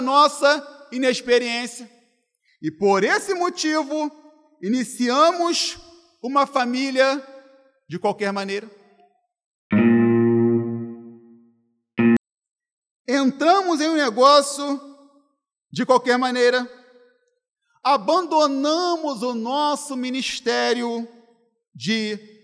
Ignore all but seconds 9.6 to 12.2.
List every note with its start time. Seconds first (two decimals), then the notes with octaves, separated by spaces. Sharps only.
9.72 G#2
9.78 A#2
11.99 A#2